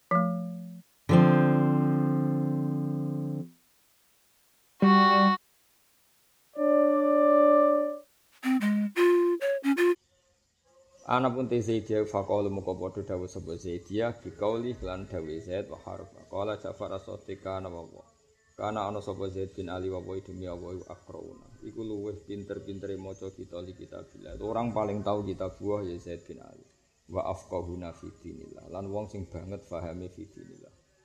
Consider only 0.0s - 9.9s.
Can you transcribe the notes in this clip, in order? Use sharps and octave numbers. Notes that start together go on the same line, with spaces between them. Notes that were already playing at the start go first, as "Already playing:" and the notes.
F3 A3
D3 F3 C4
G3 F#4
D4 C#5 D5
C4
G#3
F4
C#5
C#4
F4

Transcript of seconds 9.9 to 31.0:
Ana pun te Zaidiyah faqala muka padha dawuh sapa Zaidiyah biqauli lan dawuh Zaid wa harf. Qala Ja'far as-Sadiqa ana wa Kana ana sapa Zaid bin Ali wa wa demi Allah akrauna. Iku luweh pinter-pintere maca kita li kitabillah. Orang paling tahu kitab buah ya Zaid bin Ali. Wa afqahuna fi dinillah. Lan wong sing banget fahami fi dinillah.